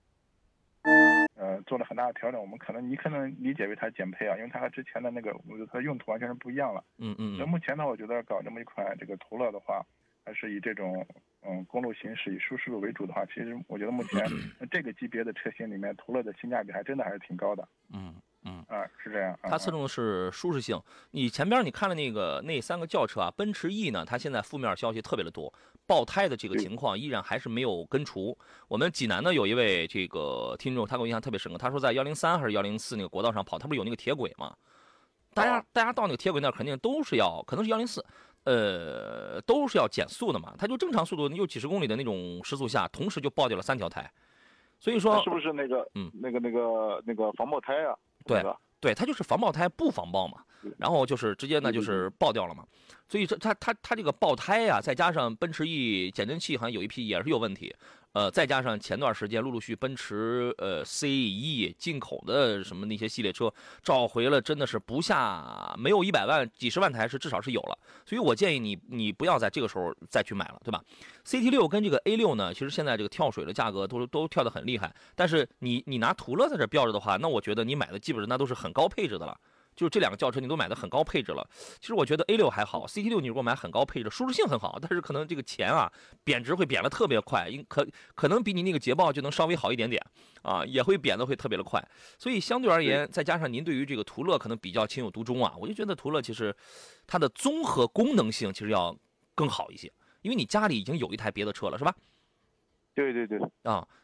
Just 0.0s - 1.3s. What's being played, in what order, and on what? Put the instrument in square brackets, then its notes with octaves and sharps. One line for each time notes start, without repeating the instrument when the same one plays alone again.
[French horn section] D#3 A#3 D#4 [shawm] A5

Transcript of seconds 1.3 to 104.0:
呃，做了很大的调整。我们可能你可能理解为它减配啊，因为它和之前的那个，我觉得它用途完全是不一样了。嗯嗯。那目前呢，我觉得搞这么一款这个途乐的话，还是以这种嗯公路行驶以舒适度为主的话，其实我觉得目前这个级别的车型里面，途乐的性价比还真的还是挺高的。嗯。嗯啊，是这样。它侧重的是舒适性。你前边你看了那个那三个轿车啊，奔驰 E 呢，它现在负面消息特别的多，爆胎的这个情况依然还是没有根除。我们济南呢有一位这个听众，他给我印象特别深刻，他说在幺零三还是幺零四那个国道上跑，他不是有那个铁轨吗？大家大家到那个铁轨那肯定都是要，可能是幺零四，呃，都是要减速的嘛。它就正常速度有几十公里的那种时速下，同时就爆掉了三条胎。所以说是不是那个嗯那个那个那个防爆胎啊？对，对，它就是防爆胎不防爆嘛，然后就是直接呢就是爆掉了嘛，所以这它它它这个爆胎呀，再加上奔驰 E 减震器好像有一批也是有问题，呃，再加上前段时间陆陆续奔驰呃 C E 进口的什么那些系列车 召回了，真的是不下没有一百万几十万台是至少是有了，所以我建议你你不要在这个时候再去买了，对吧？C T 六跟这个 A 六呢，其实现在这个跳水的价格都都跳得很厉害，但是你你拿途乐在这标着的话，那我觉得你买的基本上那都是很高配置的了。就是这两个轿车你都买的很高配置了，其实我觉得 A 六还好，CT 六你如果买很高配置，舒适性很好，但是可能这个钱啊 贬值会贬的特别快，因可可能比你那个捷豹就能稍微好一点点啊，也会贬的会特别的快，所以相对而言，再加上您对于这个途乐可能比较情有独钟啊，我就觉得途乐其实它的综合功能性其实要更好一些，因为你家里已经有一台别的车了，是吧？对对对啊，